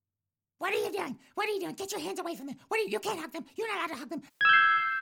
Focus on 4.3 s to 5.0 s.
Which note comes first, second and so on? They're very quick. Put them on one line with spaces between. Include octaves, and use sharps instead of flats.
G#6 E6 G6 C7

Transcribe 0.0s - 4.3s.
What are you doing? What are you doing? Get your hands away from them. What are you? You can't hug them. You're not allowed to hug them.